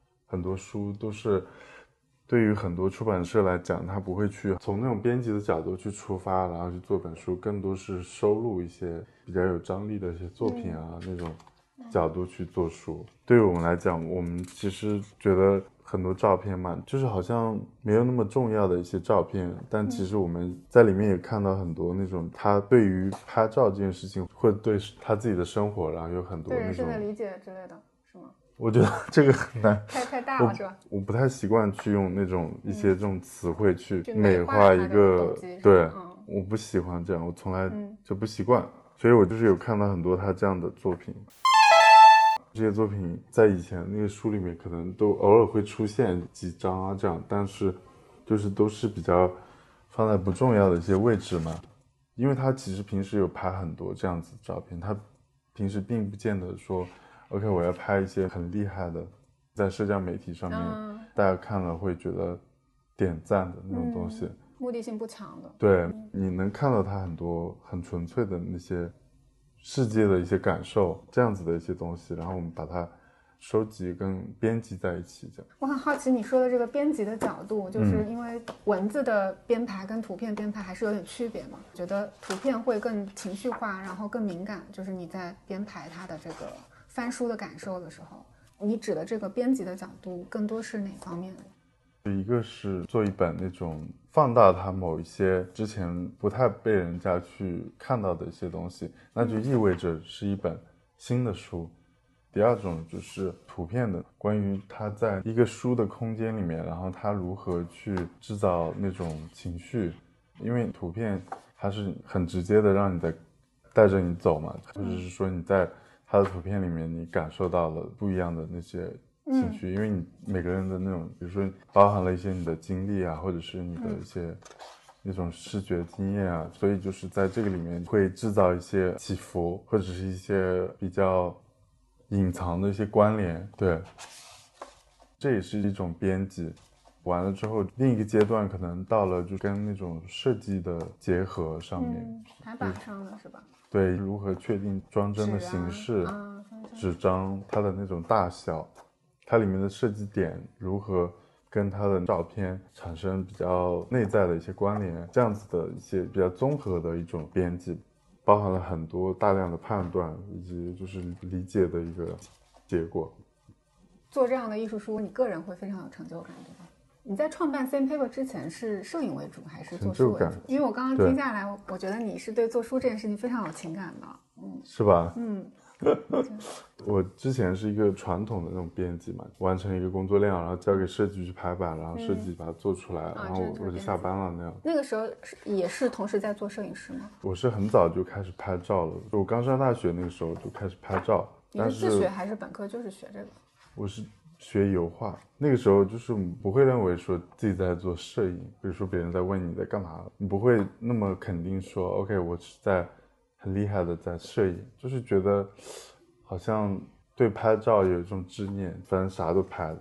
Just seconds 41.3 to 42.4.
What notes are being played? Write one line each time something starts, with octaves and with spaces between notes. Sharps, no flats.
C6
A5
G#5
E5
A5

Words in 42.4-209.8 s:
这些作品在以前那个书里面可能都偶尔会出现几张啊这样，但是就是都是比较放在不重要的一些位置嘛，因为他其实平时有拍很多这样子的照片，他平时并不见得说，OK 我要拍一些很厉害的，在社交媒体上面。嗯大家看了会觉得点赞的那种东西。目的性不强的。对，你能看到他很多很纯粹的那些世界的一些感受，这样子的一些东西，然后我们把它收集跟编辑在一起，这样。我很好奇你说的这个编辑的角度，就是因为文字的编排跟图片编排还是有点区别嘛？觉得图片会更情绪化，然后更敏感，就是你在编排它的这个翻书的感受的时候，你指的这个编辑的角度更多是哪方面？一个是做一本那种放大它某一些之前不太被人家去看到的一些东西，那就意味着是一本新的书。第二种就是图片的，关于他在一个书的空间里面，然后他如何去制造那种情绪，因为图片它是很直接的让你在带着你走嘛，或者是说你在他的图片里面你感受到了不一样的那些情绪，因为你每个人的那种，比如说包含了一些你的经历啊，或者是你的一些那种视觉经验啊，所以就是在这个里面会制造一些起伏，或者是一些比较。隐藏的一些关联，对，这也是一种编辑。完了之后，另一个阶段可能到了就跟那种设计的结合上面，排版上的是吧？对，如何确定装帧的形式啊，纸张它的那种大小，它里面的设计点如何跟它的照片产生比较内在的一些关联，这样子的一些比较综合的一种编辑。包含了很多大量的判断以及就是理解的一个结果。做这样的艺术书，你个人会非常有成就感，对吧？你在创办 Same Paper 之前是摄影为主还是做书为主？因为我刚刚听下来，我觉得你是对做书这件事情非常有情感的，嗯，是吧？嗯。我之前是一个传统的那种编辑嘛，完成一个工作量，然后交给设计去排版，然后设计把它做出来，然后我就下班了那样。那个时候也是同时在做摄影师吗？我是很早就开始拍照了，我刚上大学那个时候就开始拍照。你是自学还是本科就是学这个？我是学油画，那个时候就是 不会认为说自己在做摄影，比如说别人在问你在干嘛，你不会那么肯定说 OK，我是在。很厉害的在摄影，就是觉得好像对拍照有一种执念，反正啥都拍。